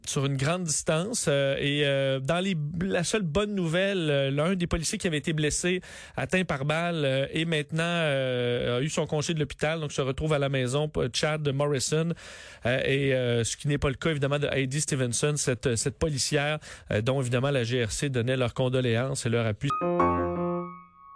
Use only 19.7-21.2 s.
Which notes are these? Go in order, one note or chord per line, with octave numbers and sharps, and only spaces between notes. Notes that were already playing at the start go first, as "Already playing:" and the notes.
Already playing: D#6
F3
F2 C#6
F3
F3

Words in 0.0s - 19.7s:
sur une grande distance. euh, et euh, dans les, la seule bonne nouvelle, euh, l'un des policiers qui avait été blessé, atteint par balle, euh, et maintenant euh, a eu son congé de l'hôpital, donc se retrouve à la maison. euh, Chad Morrison, euh, et euh, ce qui n'est pas le cas évidemment de Heidi Stevenson, cette, cette policière euh, dont évidemment la GRC donnait leurs condoléances et leur appui.